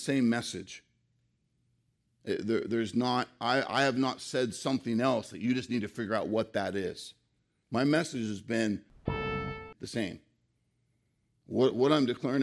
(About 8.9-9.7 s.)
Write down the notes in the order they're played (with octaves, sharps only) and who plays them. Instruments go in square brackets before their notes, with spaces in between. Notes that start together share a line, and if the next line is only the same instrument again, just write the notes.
[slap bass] F#1 C2 F#2 [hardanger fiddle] A4